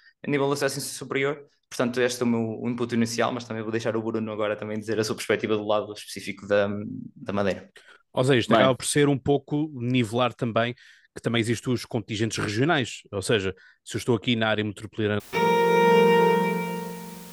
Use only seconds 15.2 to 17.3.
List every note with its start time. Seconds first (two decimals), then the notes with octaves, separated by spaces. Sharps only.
15.33 F3 G3 A3 A#4